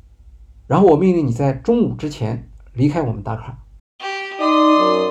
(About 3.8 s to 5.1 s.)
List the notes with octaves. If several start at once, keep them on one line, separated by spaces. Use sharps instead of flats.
G4
D#4 D5 C6 D#6
F#2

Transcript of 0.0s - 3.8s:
然后我命令你在中午之前离开我们打卡，